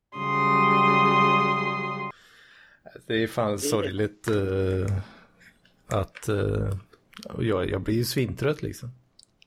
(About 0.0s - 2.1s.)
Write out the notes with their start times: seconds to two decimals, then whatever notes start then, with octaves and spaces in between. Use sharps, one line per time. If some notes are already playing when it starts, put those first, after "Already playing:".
0.17 C#3 F#3 G3 C6 D#6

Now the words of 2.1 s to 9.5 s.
Det är fan sorgligt eh, att eh, jag, jag blir ju svintrött liksom.